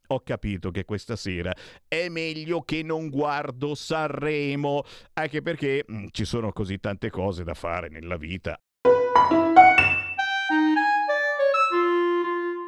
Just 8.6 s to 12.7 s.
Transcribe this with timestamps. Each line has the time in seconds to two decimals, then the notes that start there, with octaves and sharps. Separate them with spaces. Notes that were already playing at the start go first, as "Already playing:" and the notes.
8.85 B4
9.15 B5
9.31 E4
9.56 F#5
9.78 E7
10.19 G5
10.51 D#4
10.76 G#5
11.09 D5
11.39 C#5
11.54 E6
11.72 F4
12.24 F4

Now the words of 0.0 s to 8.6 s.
Ho capito che questa sera è meglio che non guardo Sanremo, anche perché mh, mm, ci sono così tante cose da fare nella vita.